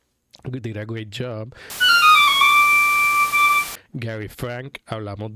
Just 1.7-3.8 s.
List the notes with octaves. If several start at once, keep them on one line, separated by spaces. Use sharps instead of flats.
F#6
F6
D#6
D6
C#6
D6
D6
D6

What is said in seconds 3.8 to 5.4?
Gary Frank, hablamos